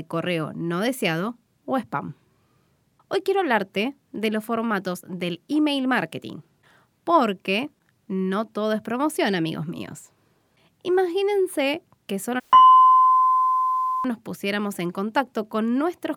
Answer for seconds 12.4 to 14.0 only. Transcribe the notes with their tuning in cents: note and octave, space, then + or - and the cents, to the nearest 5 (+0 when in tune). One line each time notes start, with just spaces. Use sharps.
C6 -30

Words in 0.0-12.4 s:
correo no deseado o spam. Hoy quiero hablarte de los formatos del email marketing, porque no todo es promoción, amigos míos. Imagínense que solo